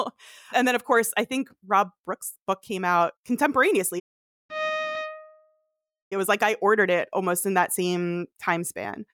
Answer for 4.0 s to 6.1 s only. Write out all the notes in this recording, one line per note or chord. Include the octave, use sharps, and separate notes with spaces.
D#5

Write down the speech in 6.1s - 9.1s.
It was like I ordered it almost in that same time span.